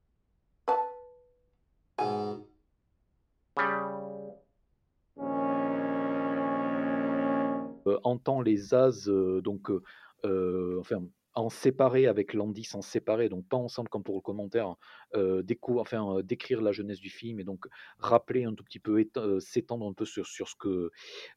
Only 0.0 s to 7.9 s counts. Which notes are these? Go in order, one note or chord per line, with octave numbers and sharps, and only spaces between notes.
B4 A5
G#2 B2 G#5
C#3 G3
A#1 D#2 C#4